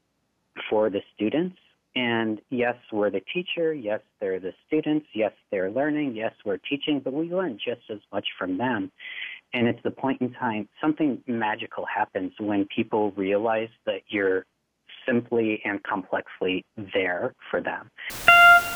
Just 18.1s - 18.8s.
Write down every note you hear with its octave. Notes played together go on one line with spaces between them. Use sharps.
F5